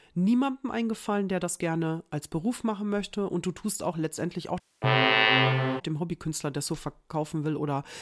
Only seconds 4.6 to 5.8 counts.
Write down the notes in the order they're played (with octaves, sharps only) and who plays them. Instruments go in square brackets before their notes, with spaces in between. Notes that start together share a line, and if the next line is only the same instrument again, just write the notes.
[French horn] A2 [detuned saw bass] C3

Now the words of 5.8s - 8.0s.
dem Hobbykünstler, der so verkaufen will oder